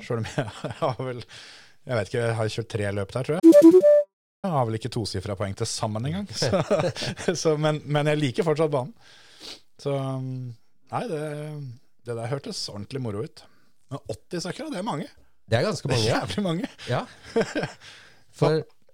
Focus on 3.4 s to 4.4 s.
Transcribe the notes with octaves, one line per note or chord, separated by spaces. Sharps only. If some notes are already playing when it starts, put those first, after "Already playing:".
E4
D5
E4
F#4
D5